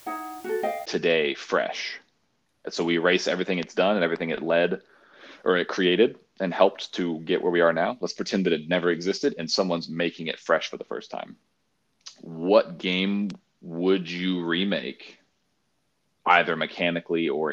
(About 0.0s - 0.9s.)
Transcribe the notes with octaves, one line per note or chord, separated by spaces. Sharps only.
D#4 E4 F#5
F#4 A4
D#5 F5 G5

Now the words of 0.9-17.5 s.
today fresh. So we erase everything it's done and everything it led or it created and helped to get where we are now. Let's pretend that it never existed and someone's making it fresh for the first time. What game would you remake, either mechanically or